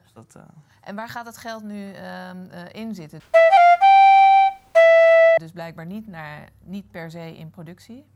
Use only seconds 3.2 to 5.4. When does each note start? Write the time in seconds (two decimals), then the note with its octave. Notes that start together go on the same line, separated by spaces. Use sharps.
3.34 E5
3.51 G5
3.57 F5
3.81 G5
4.75 E5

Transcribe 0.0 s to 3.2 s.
Dus dat, uh, En waar gaat dat geld nu ehm, eh, in zitten?